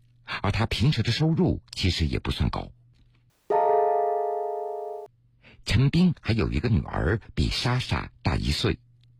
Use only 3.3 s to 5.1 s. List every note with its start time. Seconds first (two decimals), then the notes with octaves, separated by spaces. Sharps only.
3.50 G#4 A4 D#5 F5 A5 A#5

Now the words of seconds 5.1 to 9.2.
陈斌还有一个女儿，比莎莎大一岁，